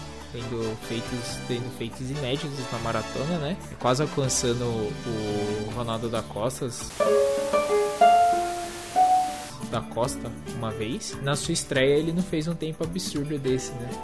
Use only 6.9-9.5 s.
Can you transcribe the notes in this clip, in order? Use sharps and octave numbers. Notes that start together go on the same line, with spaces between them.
D5
G#4 C#5
D4
D5
G#4
A4 F5
F4
F4
D4 F#5
D4